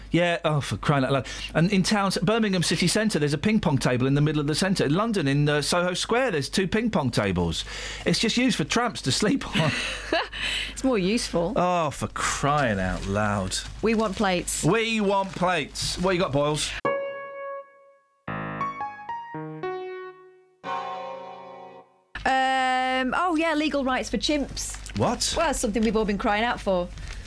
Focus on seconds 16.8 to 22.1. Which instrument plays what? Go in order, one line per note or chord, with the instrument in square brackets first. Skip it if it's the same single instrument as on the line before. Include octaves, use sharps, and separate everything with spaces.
[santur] C#5
[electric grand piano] G#1
C#6
G#5
A#5
D#3
F#4
[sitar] F#2 C3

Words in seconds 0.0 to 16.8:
Yeah, oh, for crying out loud. And in town, Birmingham city centre, there's a ping pong table in the middle of the centre. In London, in uh, Soho Square, there's two ping pong tables. It's just used for tramps to sleep on. It's more useful. oh, for crying out loud. We want plates. We want plates. What you got, Boyles?